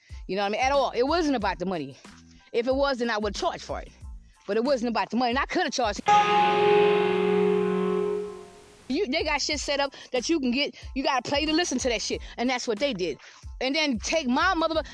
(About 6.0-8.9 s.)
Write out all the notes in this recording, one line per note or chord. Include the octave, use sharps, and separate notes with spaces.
F#3 F4 G#4